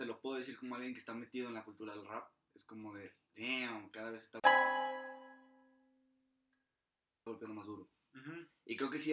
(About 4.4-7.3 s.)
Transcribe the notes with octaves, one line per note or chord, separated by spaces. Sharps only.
C4 G#5 B5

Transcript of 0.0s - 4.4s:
te lo puedo decir como alguien que está metido en la cultura del rap, es como de, damn, cada vez está